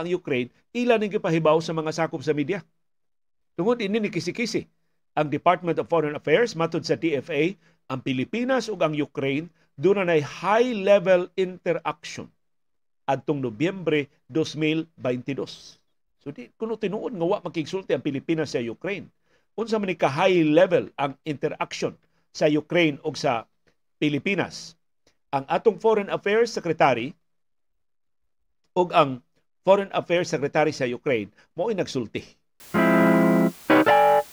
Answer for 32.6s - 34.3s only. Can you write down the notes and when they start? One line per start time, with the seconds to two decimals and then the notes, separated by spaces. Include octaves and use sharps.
32.74 F3 G#3 B3 C4 E4
33.70 D#4 G4 B4 C#5
33.86 A4 A#4 D5 F5 G5 G#5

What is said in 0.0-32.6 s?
ang Ukraine, ila ning gipahibaw sa mga sakop sa media. Tungod ini ni kisi-kisi ang Department of Foreign Affairs matod sa DFA, ang Pilipinas ug ang Ukraine doon na high-level interaction adtong Nobyembre 2022. So di kuno tinuod nga wa makigsulti ang Pilipinas sa Ukraine. Unsa man ni ka high level ang interaction sa Ukraine ug sa Pilipinas. Ang atong Foreign Affairs Secretary ug ang Foreign Affairs Secretary sa Ukraine mao nagsulti.